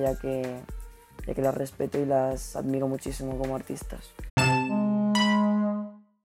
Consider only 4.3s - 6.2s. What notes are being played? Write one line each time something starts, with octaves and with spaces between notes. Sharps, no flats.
C3 A5 E7
G#3
B5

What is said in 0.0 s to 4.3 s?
ya que, ya que las respeto y las admiro muchísimo como artistas.